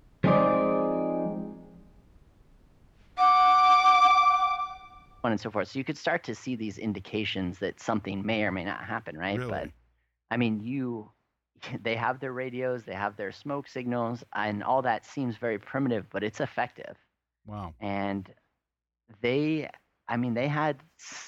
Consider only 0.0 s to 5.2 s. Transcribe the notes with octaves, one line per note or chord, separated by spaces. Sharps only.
F3 G#3 C4 D#4 G#4 D5
F#5 D6